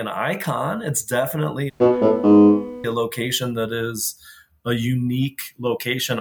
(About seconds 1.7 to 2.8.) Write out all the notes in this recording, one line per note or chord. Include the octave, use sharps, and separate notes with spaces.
B2 B3
A2
G#2